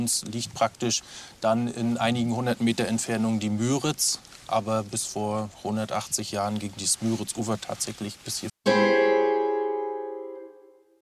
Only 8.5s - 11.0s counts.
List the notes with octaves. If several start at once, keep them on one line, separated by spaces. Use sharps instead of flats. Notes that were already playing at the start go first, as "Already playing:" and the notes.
E4 G4 G#4 C5 C#5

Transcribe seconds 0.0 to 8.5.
uns liegt praktisch dann in einigen hundert Meter Entfernung die Müritz. Aber bis vor 180 Jahren ging dieses Müritzufer tatsächlich bis hier